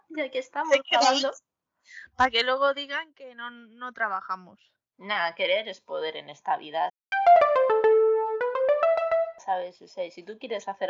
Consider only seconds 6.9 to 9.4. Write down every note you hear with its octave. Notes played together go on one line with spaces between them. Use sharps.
G5
F5
E5
D5
C5
A4
A4
B4
C5
D5
E5
E5
E5